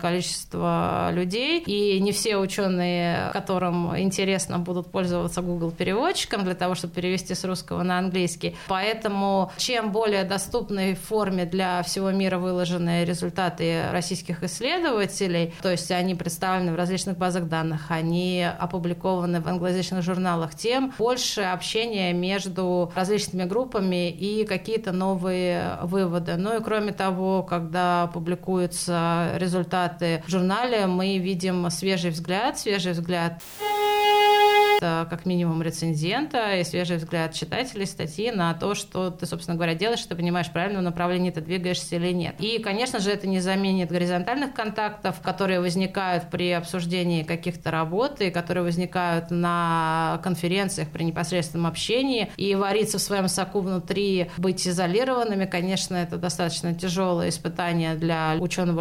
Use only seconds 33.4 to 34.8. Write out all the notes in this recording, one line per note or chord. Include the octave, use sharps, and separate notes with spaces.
G#4